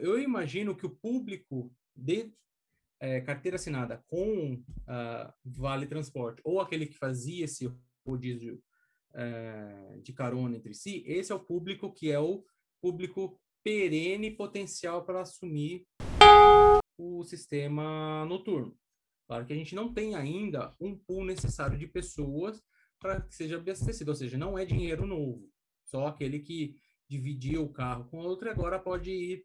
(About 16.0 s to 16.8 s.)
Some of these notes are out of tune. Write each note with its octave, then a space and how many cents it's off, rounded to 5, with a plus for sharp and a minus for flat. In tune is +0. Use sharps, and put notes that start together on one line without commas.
G#4 +0 F#5 +0